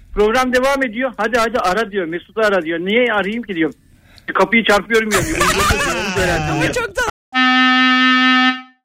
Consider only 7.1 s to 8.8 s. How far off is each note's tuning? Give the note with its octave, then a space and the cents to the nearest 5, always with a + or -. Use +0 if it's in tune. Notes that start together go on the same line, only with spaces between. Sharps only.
C4 -40